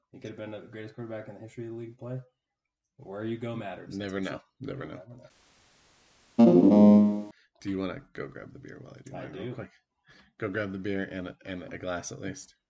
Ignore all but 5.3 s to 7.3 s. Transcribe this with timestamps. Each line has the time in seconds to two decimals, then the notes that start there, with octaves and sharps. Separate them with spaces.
6.38 A#2
6.46 F3
6.54 F2
6.62 G2
6.70 G#2